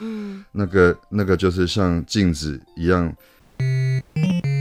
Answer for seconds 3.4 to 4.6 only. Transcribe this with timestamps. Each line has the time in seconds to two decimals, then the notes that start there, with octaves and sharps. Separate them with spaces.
3.60 C3
4.16 D#3
4.23 F#3
4.30 F3
4.44 C#3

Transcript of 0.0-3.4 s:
嗯，那个那个就是像镜子一样，